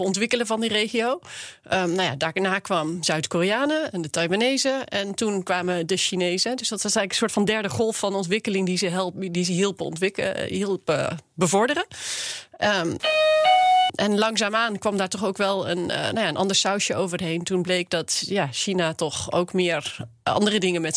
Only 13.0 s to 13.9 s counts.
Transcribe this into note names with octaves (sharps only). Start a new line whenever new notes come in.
D#5
F#5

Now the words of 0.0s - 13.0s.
ontwikkelen van die regio. Um, nou ja, daarna kwam Zuid-Koreanen en de Taiwanese. En toen kwamen de Chinezen. Dus dat was eigenlijk een soort van derde golf van ontwikkeling die ze, helpen, die ze hielpen, ontwikkelen, hielpen bevorderen. Um,